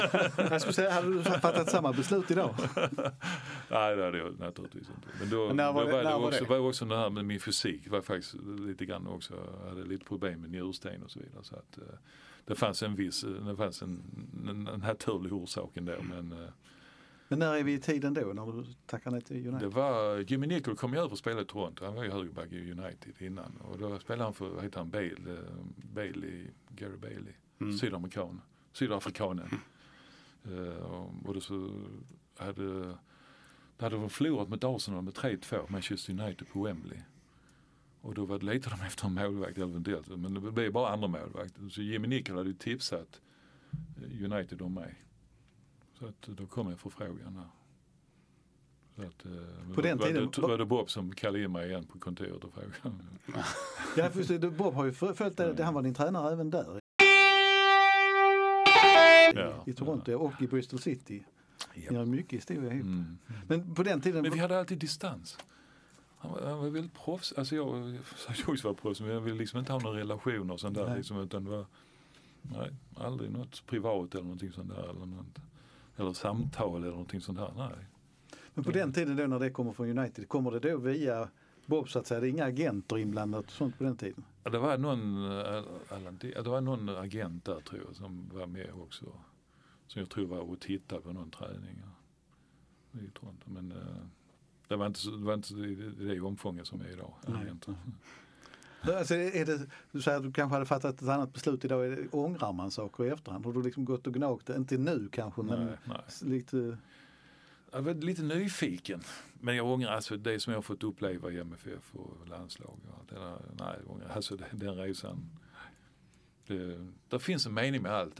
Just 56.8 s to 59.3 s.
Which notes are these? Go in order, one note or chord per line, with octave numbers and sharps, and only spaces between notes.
G4
G4
A4
G4
E4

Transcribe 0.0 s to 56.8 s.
jag skulle säga, hade du fattat samma beslut idag? Nej det hade jag naturligtvis inte. Men då, Men när var då det- var, det när var också, det? var också det här med min fysik var faktiskt lite grann också, jag hade lite problem med njursten och så vidare. Så att, eh, det fanns en viss, det fanns en, en, en naturlig orsak ändå. Men eh, Men när är vi i tiden då när du tackar nej till det United? var, Jimmy Nicol kom ju över och spelade i Toronto, han var ju högerback i United innan. Och då spelade han för, vad heter han, Bale, eh, Bailey, Gary Bailey, Mm. sydamerikan, sydafrikanen. Eh, och, och då så hade, då hade de förlorat mot Arsenal med 3-2, Manchester United på Wembley. Och då var det letade de efter en målvakt eventuellt, men det blev bara andra målvakt. Så Jimmy Nicol hade ju tipsat eh, United om mig. Så att då kom jag förfrågan här. Så att, eh, På den var, tiden- det, var det Bob som kallade in mig igen på kontoret och frågade. Ja, för det, Bob har ju följt det, det, han var din tränare även där